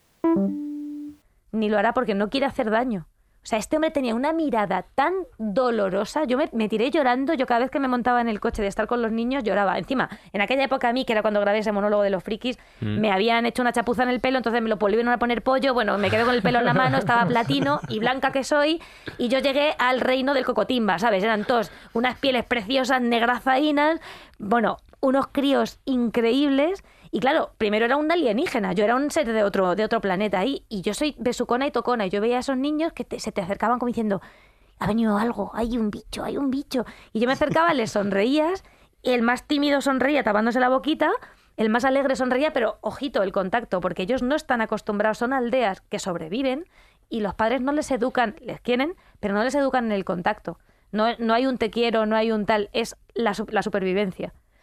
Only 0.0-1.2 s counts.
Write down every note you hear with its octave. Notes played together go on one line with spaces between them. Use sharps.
E4
G3
D4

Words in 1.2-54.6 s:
ni lo hará porque no quiere hacer daño. O sea, este hombre tenía una mirada tan dolorosa. Yo me, me tiré llorando. Yo cada vez que me montaba en el coche de estar con los niños lloraba. Encima, en aquella época a mí, que era cuando grabé ese monólogo de los frikis, Mm. me habían hecho una chapuza en el pelo, entonces me lo volvieron a poner pollo. Bueno, me quedé con el pelo en la mano, estaba platino y blanca que soy. Y yo llegué al reino del cocotimba, ¿sabes? Eran todos unas pieles preciosas, negrazainas. Bueno, unos críos increíbles. Y claro, primero era un alienígena, yo era un ser de otro, de otro planeta ahí, y yo soy besucona y tocona, y yo veía a esos niños que te- se te acercaban como diciendo, ha venido algo, hay un bicho, hay un bicho. Y yo me acercaba, les sonreías, y el más tímido sonreía tapándose la boquita, el más alegre sonreía, pero ojito, el contacto, porque ellos no están acostumbrados, son aldeas que sobreviven, y los padres no les educan, les quieren, pero no les educan en el contacto. No, no hay un te quiero, no hay un tal, es la, la supervivencia.